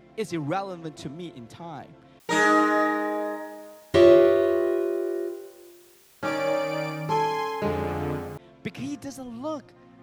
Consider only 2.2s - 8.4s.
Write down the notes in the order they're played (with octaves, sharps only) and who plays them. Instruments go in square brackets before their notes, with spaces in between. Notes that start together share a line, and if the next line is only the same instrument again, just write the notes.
[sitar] G#3 D#4 A#4
[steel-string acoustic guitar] F4 G4 B4 C#5 D#5 E5
[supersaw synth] D#3 D5 D7 [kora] C#4
[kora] A4 [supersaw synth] G#5 C6
[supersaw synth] F2 D3 [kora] G#3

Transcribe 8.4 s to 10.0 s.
Because he doesn't look